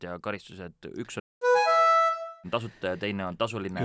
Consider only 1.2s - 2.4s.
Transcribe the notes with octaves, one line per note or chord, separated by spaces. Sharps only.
B4
G#5
E5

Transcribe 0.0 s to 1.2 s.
ja karistused, üks